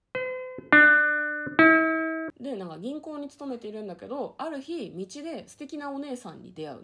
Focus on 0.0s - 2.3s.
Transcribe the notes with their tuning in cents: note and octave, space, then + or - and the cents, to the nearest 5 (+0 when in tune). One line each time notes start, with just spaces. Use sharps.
C5 -45
D4 +25
E4 -40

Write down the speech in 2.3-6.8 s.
でなんか銀行に勤めているんだけどある日道で素敵なお姉さんに出会う。